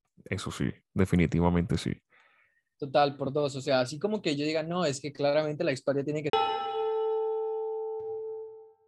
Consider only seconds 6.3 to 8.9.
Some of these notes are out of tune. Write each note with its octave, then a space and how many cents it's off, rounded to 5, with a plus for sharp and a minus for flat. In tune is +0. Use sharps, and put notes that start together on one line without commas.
A4 +0 G5 +25